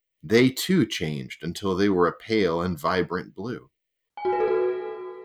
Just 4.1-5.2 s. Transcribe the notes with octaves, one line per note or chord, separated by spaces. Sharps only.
G#5
F#4
B4
A4
F#4